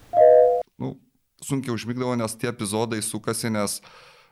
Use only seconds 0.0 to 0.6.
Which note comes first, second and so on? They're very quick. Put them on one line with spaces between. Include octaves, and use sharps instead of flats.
F5 D#5 B4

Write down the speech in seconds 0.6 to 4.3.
nu, sunkiai užmygdavau, nes tie epizodai sukasi, nes uh,